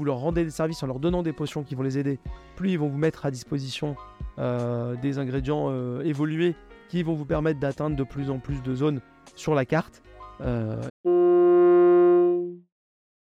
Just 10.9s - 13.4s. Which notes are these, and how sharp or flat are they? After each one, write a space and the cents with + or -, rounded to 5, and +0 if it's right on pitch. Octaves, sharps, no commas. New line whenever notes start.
F3 +15